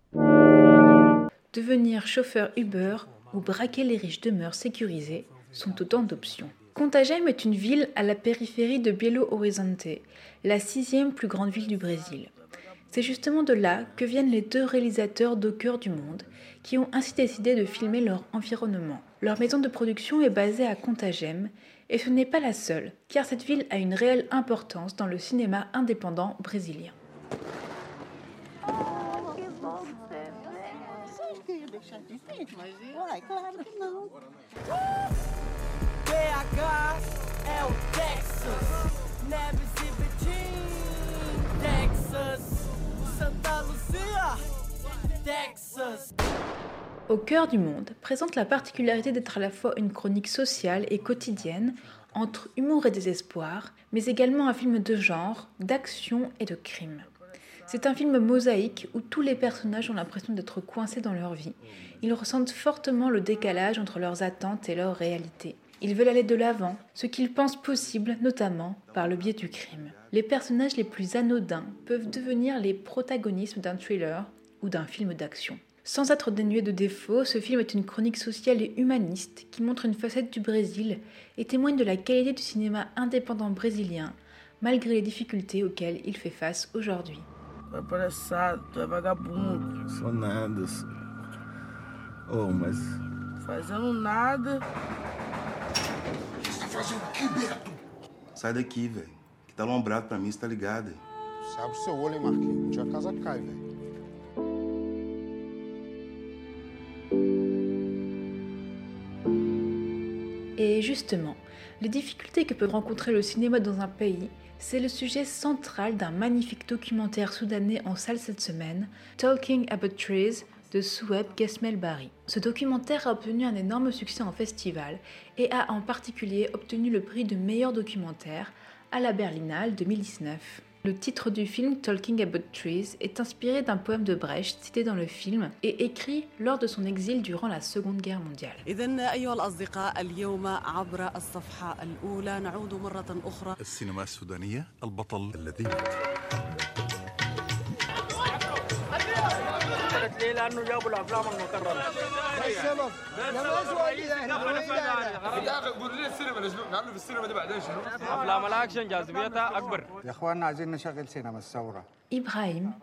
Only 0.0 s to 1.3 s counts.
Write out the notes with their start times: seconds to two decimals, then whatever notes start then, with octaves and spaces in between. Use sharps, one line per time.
0.15 A#1 D#2 D4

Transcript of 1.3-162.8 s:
devenir chauffeur Uber ou braquer les riches demeures sécurisées sont autant d'options. Contagem est une ville à la périphérie de Belo Horizonte, la sixième plus grande ville du Brésil. C'est justement de là que viennent les deux réalisateurs cœur du monde, qui ont ainsi décidé de filmer leur environnement. Leur maison de production est basée à Contagem, et ce n'est pas la seule, car cette ville a une réelle importance dans le cinéma indépendant brésilien. Deixar diferente, mas Uai, claro que não. BH é o Texas, Neves e Betim, Texas, Santa Lucia, Texas. Au cœur du monde présente la particularité d'être à la fois une chronique sociale et quotidienne, entre humour et désespoir, mais également un film de genre, d'action et de crime. C'est un film mosaïque où tous les personnages ont l'impression d'être coincés dans leur vie. Ils ressentent fortement le décalage entre leurs attentes et leur réalité. Ils veulent aller de l'avant, ce qu'ils pensent possible, notamment par le biais du crime. Les personnages les plus anodins peuvent devenir les protagonistes d'un thriller ou d'un film d'action. Sans être dénué de défauts, ce film est une chronique sociale et humaniste qui montre une facette du Brésil et témoigne de la qualité du cinéma indépendant brésilien, malgré les difficultés auxquelles il fait face aujourd'hui. Tu é palhaçada, tu é vagabundo. Sou nada. Sou... Oh, mas. Fazendo nada. Você tá fazendo o que, Beto? Sai daqui, velho. Que tá lombrado pra mim, você tá ligado? Você abre o seu olho, hein, Marquinhos? Um dia a casa cai, velho. Et justement, les difficultés que peut rencontrer le cinéma dans un pays, c'est le sujet central d'un magnifique documentaire soudanais en salle cette semaine, Talking About Trees de Soueb Gesmel Bari. Ce documentaire a obtenu un énorme succès en festival et a en particulier obtenu le prix de meilleur documentaire à la Berlinale 2019. Le titre du film Talking About Trees est inspiré d'un poème de Brecht cité dans le film et écrit lors de son exil durant la Seconde Guerre mondiale. Ibrahim,